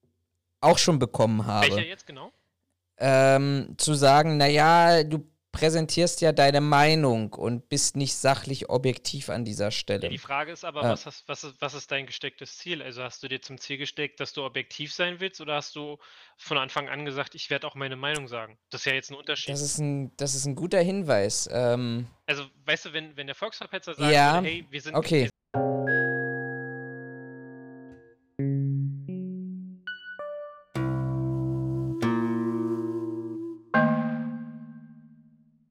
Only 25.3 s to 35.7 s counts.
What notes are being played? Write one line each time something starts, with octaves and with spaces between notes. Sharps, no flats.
C3 G#4 C#5 D5 F5 G5
F4 A#4 G#6
C#3
F#3
F#6
D5
C2 E4
A#2
D#3 A3 A#3 D#5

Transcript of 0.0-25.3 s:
auch schon bekommen habe. Welcher jetzt genau? ähm, zu sagen, naja, du präsentierst ja deine Meinung und bist nicht sachlich objektiv an dieser Stelle. Ja, die Frage ist aber, Ja. was, hast, was, ist, was ist dein gestecktes Ziel? Also hast du dir zum Ziel gesteckt, dass du objektiv sein willst oder hast du von Anfang an gesagt, ich werde auch meine Meinung sagen? Das ist ja jetzt ein Unterschied. Das ist ein, das ist ein guter Hinweis. Ähm, Also, weißt du, wenn, wenn der Volksverpetzer sagt, Ja, hey, wir sind, okay, wir